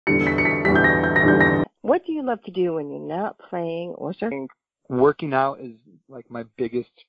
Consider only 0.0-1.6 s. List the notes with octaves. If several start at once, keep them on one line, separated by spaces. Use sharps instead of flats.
E2 D3 G3 C#7
B6
C#7
B6
E2 D3 G3 B6
G6
A#6
G6
A#6
E2 D3 G3 G6
A#6